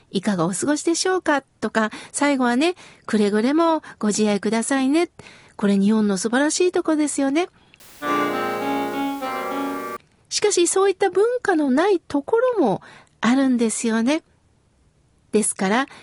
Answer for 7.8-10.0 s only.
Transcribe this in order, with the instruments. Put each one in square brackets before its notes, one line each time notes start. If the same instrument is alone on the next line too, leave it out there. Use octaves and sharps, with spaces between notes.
[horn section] A#2 D3 F3 G#3 C4 D4
C4
C#4
C#4
B2 G3 A#3 C4
C#4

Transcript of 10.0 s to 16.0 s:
しかし、そういった文化のないところもあるんですよね。ですから、